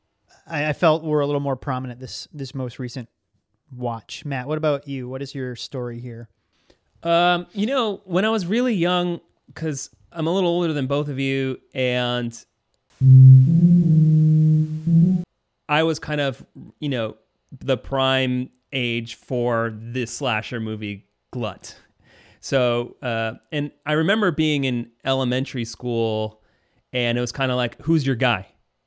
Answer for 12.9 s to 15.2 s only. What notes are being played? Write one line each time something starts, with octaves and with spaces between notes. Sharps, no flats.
C3
E3
F3
F3
D#3
E3
F#3